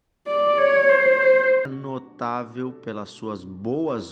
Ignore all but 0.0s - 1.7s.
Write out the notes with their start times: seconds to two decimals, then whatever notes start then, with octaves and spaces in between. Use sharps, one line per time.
0.27 D5
0.58 C#5
0.89 C5